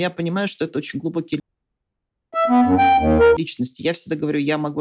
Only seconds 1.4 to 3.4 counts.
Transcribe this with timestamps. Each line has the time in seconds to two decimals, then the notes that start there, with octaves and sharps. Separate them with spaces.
2.34 E5
2.50 B3
2.65 F#2
2.78 G5
2.98 D#2
3.20 A#4